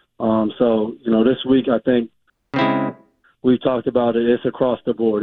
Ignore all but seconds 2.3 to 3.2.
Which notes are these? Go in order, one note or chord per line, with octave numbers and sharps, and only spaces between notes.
C#3 G#3 C4 E4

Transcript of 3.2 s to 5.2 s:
we talked about it. It's across the board.